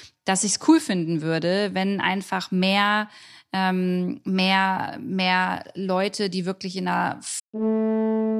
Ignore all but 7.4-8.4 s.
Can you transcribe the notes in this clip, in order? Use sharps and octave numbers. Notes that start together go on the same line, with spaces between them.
A3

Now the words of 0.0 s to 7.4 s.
dass ich es cool finden würde, wenn einfach mehr ähm, mehr, mehr Leute, die wirklich in einer